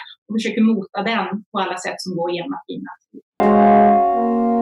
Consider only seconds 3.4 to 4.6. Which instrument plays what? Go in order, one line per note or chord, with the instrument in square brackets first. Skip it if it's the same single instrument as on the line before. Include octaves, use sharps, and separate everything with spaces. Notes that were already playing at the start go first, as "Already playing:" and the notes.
Already playing: [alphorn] G#3 [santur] C#4 F#4 C5 F5
[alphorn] A#3